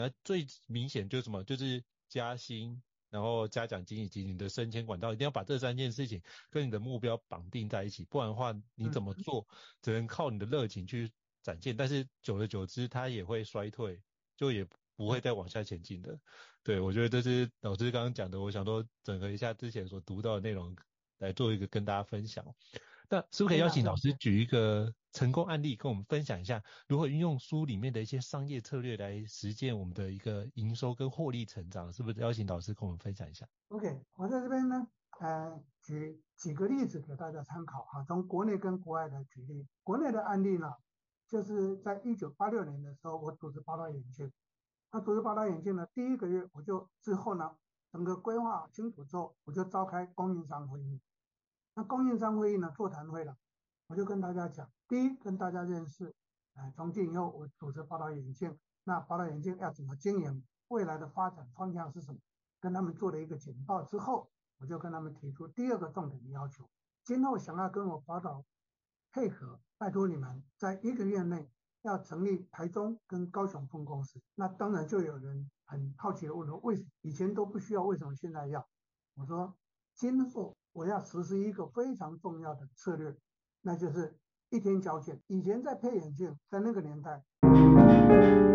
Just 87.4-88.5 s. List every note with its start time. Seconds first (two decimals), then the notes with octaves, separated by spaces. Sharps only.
87.43 C2 C3 D#3
87.75 A#2 G#3 D4
88.10 G3 D4 G#4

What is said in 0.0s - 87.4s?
而最明显就是什么，就是加薪，然后加奖金以及你的升迁管道，一定要把这三件事情跟你的目标绑定在一起，不然的话你怎么做，只能靠你的热情去展现，但是久而久之它也会衰退，就也不会再往下前进的。对，我觉得这是老师刚刚讲的，我想说整合一下之前所读到的内容，来做一个跟大家分享。那是不是可以邀请老师举一个成功案例，跟我们分享一下如何运用书里面的一些商业策略来实践我们的一个营收跟获利成长？是不是邀请老师跟我们分享一下？OK，我在这边呢，呃，举几个例子给大家参考哈，从国内跟国外的举例。国内的案例呢，就是在一九八六年的时候，我组织八大眼镜。那组织八大眼镜呢，第一个月我就之后呢，整个规划清楚之后，我就召开供应商会议。那供应商会议呢，座谈会了，我就跟大家讲，第一跟大家认识，哎，从今以后我组织宝岛眼镜，那宝岛眼镜要怎么经营，未来的发展方向是什么，跟他们做了一个简报之后，我就跟他们提出第二个重点的要求，今后想要跟我宝岛配合，拜托你们在一个月内要成立台中跟高雄分公司。那当然就有人很好奇的问说，为什以前都不需要，为什么现在要？我说今后。我要实施一个非常重要的策略，那就是一天交件。以前在配眼镜，在那个年代，